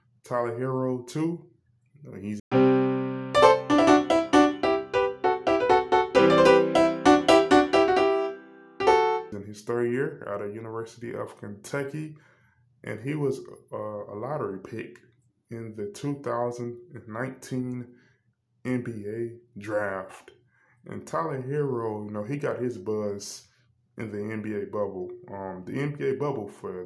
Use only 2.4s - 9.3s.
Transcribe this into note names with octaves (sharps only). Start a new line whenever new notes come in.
C3 G3 C4
D5
A4 C5
D4
E4
D4 F#4
E4
D4 F#4
E4 G4
G4 B4
F#4 A4
E4 G4
B4
F#4 A4
F#4 A4
E3 G3 C4 G4 B4
D5
C5
G4 B4
E4
D4 F#4
E4 G4
D4 F#4
E4 G4
F#4
E4 G4
G4
F#4 A4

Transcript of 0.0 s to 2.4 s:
Tyler Herro too. He's